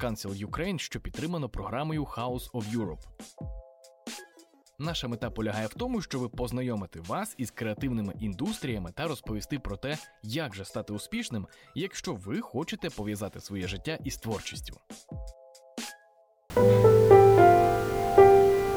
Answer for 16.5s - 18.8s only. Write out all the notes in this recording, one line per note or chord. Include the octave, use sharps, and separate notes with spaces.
A2 G3 B4
A4
G4
F4
G4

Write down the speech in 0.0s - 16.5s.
Council Ukraine, що підтримано програмою House of Europe. Наша мета полягає в тому, щоб познайомити вас із креативними індустріями та розповісти про те, як же стати успішним, якщо ви хочете пов'язати своє життя із творчістю.